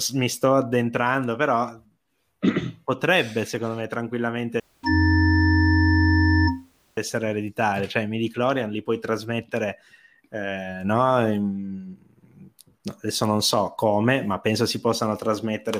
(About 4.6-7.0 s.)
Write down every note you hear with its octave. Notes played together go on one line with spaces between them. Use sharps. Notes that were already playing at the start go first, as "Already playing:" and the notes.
F2 D#4 A6